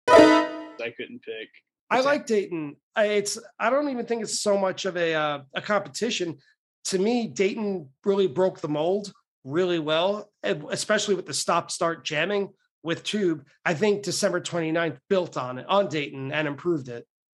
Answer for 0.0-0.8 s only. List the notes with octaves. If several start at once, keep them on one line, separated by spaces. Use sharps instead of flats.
D#4 A4 B4 D#5 E5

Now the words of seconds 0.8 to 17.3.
I couldn't pick. I like Dayton. It's I don't even think it's so much of a uh, a competition. To me, Dayton really broke the mold really well, especially with the stop start jamming with Tube. I think December 29th built on it on Dayton and improved it.